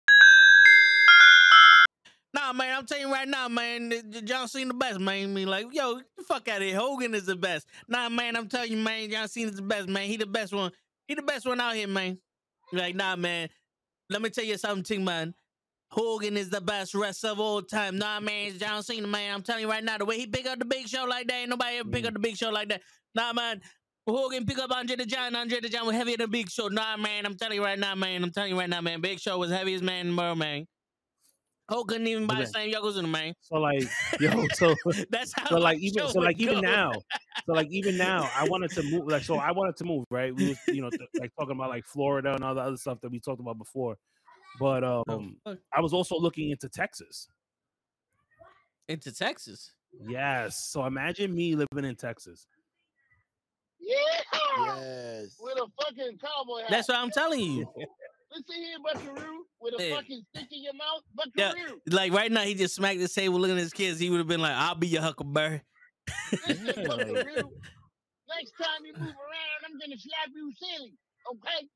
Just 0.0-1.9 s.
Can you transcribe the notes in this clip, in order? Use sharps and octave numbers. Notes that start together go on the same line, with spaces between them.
G#6
G6
C7
F6
F#6
E6